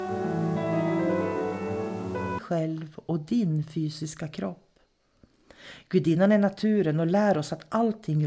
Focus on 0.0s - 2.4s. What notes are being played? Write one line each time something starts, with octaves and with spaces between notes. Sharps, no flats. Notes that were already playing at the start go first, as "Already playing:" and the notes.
Already playing: G3 F#4
A2
E3
G3
E3 E4
G3 D#4
F#3 E4
C5
G2 B4
F#3 A4
G2 F#4
G3 A4
A2
F#3
F#2
F#3 B4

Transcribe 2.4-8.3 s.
själv och din fysiska kropp. Gudinnan är naturen och lär oss att allting